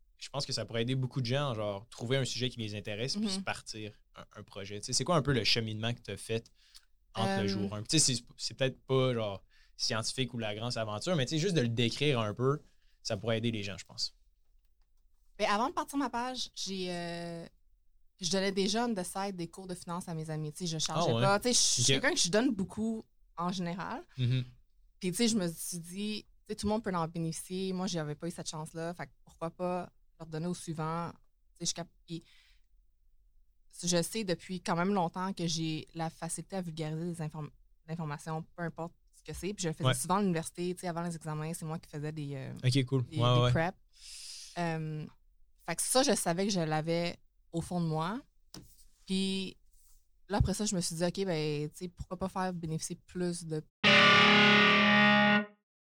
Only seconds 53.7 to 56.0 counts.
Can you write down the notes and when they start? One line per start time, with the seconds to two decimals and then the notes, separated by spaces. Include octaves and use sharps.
53.84 G#3 D5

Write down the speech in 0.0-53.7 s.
je pense que ça pourrait aider beaucoup de gens, genre, trouver un sujet qui les intéresse puis mhm. partir un, projet. c'est quoi un peu le cheminement que tu as fait entre le euh, jour 1? c'est peut-être pas genre scientifique ou la grande aventure, mais juste de le décrire un peu, ça pourrait aider les gens, je pense. Mais avant de partir ma page, j'ai euh, je donnais déjà de side des cours de finance à mes amis. Tu sais, je chargeais ah pas. je suis quelqu'un que je donne beaucoup en général. Mm-hmm. Puis, tu sais, je me suis dit, tu sais, tout le monde peut en bénéficier. Moi, j'avais pas eu cette chance-là. Fait pourquoi pas leur donner au suivant. Je, je sais depuis quand même longtemps que j'ai la facilité à vulgariser des informations, peu importe ce que c'est. Puis je le faisais souvent à l'université, avant les examens, c'est moi qui faisais des, euh, OK, cool. des, prep. Euh, fait que ça, je savais que je l'avais au fond de moi. Puis là, après ça, je me suis dit, OK, ben, pourquoi pas faire bénéficier plus de